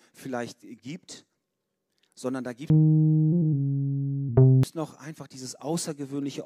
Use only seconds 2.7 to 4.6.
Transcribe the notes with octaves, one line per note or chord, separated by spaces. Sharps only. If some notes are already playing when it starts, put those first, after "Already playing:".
Already playing: D#3
F3
D#3
C#3
A#2
C3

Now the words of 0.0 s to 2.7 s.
vielleicht gibt, sondern da gibt